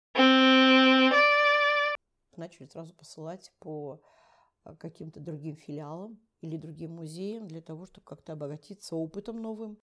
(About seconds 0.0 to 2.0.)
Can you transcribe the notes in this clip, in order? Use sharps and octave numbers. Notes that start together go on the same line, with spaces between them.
C4
D5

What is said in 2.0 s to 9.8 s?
Начали сразу посылать по э, каким-то другим филиалам или другим музеям для того, чтобы как-то обогатиться опытом новым.